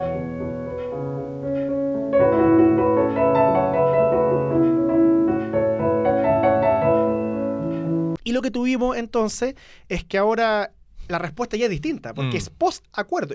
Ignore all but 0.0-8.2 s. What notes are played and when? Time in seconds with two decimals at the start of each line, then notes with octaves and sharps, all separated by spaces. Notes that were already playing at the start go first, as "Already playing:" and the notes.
Already playing: E2 B2 C#5 F#5
0.14 B2
0.40 B2
0.66 B3
0.92 C#3
1.17 C#3
1.43 C#4
1.68 C#4
1.94 A3
2.13 C#5
2.19 A2 F#4 B4
2.32 E4
2.39 F#4
2.45 A2
2.58 F#4
2.71 A2
2.77 F#4 B4
2.96 C#4 A4 C#5
3.16 B4 E5
3.22 C#3
3.35 E5 A5
3.48 F#3
3.55 C#5 F#5
3.73 C#3 B4 E5
3.92 B4 E5
3.99 A3
4.12 F#4 B4
4.25 C#3
4.31 F#4
4.50 B2 E4
4.76 C#4
4.89 E4
5.02 A3
5.28 A2 F#4
5.53 A2 A4 C#5
5.79 A2 B4 E5
6.05 C#4 C#5 F#5
6.24 E5 A5
6.30 A2
6.43 C#5 F#5
6.56 A2
6.62 E5 A5
6.81 A2 B4 E5
7.07 A3
7.33 C#4
7.59 E3
7.84 E3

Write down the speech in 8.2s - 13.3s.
Y lo que tuvimos entonces es que ahora la respuesta ya es distinta, porque mm. es post-acuerdo.